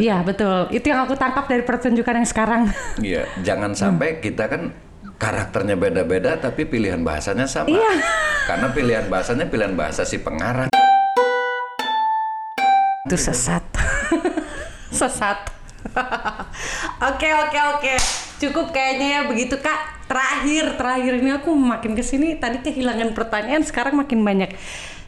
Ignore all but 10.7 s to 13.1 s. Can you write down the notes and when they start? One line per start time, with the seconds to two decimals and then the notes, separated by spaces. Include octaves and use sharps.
10.73 G5
11.17 B4
11.79 A5
12.58 G5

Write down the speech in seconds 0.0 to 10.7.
Iya betul, itu yang aku tangkap dari pertunjukan yang sekarang. Iya, jangan sampai kita kan karakternya beda-beda tapi pilihan bahasanya sama. Iya. Karena pilihan bahasanya pilihan bahasa si pengarang.